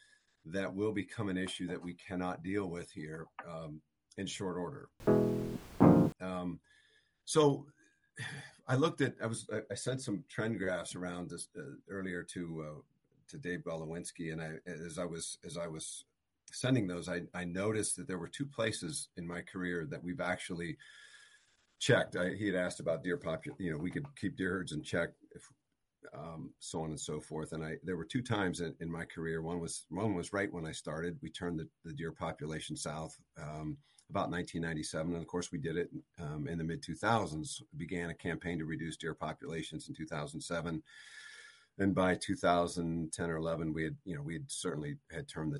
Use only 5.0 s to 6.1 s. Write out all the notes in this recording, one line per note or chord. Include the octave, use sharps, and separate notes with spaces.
B2 E3 G#3
F#2 A#2 D3 D#3 F3